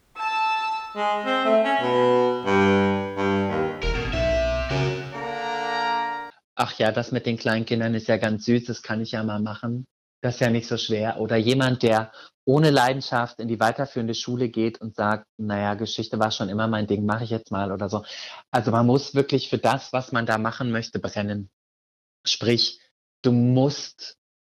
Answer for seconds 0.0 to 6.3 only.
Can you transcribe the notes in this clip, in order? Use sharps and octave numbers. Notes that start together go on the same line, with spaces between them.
A5 E6
G#3
C4
A3
C#4
B2
G2
G2
D#2
E1 A#4
A1 B2
B1 C3 E5
C#3 F#4 A#4
D3 A#3 D5 A#5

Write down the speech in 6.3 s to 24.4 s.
ach ja, das mit den kleinen Kindern ist ja ganz süß, das kann ich ja mal machen. Das ist ja nicht so schwer. Oder jemand, der ohne Leidenschaft in die weiterführende Schule geht und sagt, naja, Geschichte war schon immer mein Ding, mache ich jetzt mal oder so. Also man muss wirklich für das, was man da machen möchte, brennen. Sprich, du musst